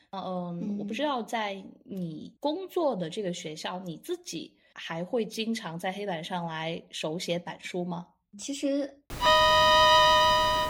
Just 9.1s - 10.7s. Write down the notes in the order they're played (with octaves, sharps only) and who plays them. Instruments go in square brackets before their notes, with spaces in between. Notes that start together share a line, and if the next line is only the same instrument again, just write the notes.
[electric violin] D#5 B5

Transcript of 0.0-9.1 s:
嗯，我不知道在你工作的这个学校，你自己还会经常在黑板上来手写板书吗？其实。